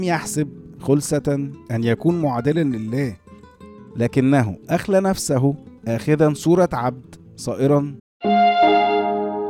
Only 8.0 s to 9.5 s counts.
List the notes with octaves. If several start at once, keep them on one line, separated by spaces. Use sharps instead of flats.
G#3 F5
D#4
G#4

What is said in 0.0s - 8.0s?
يحسب خلسة أن يكون معادلا لله لكنه أخلى نفسه آخذا صورة عبد صائرا